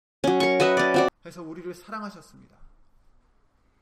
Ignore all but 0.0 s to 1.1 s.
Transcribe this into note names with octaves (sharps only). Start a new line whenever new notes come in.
F#3 C#4
A#4 C#6
F#4 B4 D#5 E5
C#4 D5
C4 F#4 D5